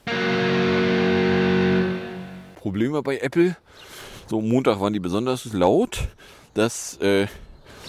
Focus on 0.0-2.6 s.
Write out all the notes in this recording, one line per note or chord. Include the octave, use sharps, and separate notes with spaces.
F#3 A#3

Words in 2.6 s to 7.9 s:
Probleme bei Apple. So Montag waren die besonders laut, dass äh,